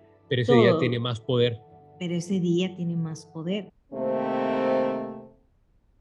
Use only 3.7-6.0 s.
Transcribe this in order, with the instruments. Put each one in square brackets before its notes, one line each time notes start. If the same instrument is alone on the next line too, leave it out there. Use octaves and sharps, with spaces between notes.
[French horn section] C3 D#3 A3 A#3 C4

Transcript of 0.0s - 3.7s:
Pero ese día tiene más poder. Pero ese día tiene más poder.